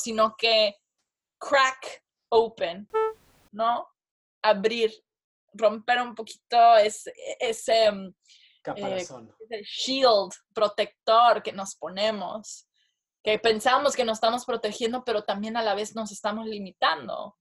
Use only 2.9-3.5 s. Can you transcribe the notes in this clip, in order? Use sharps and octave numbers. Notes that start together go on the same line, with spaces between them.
A4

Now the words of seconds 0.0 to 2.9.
sino que crack open,